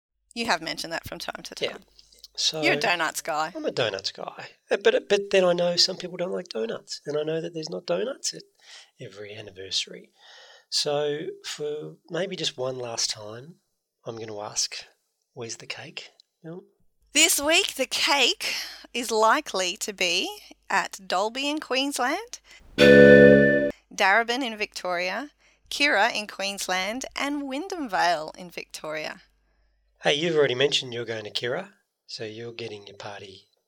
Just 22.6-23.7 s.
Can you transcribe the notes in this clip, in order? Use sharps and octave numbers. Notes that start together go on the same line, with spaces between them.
C#2 B4 D5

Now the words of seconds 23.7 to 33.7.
Darebin in Victoria, Kirra in Queensland, and Wyndham Vale in Victoria. Hey, you've already mentioned you're going to Kirra, so you're getting your party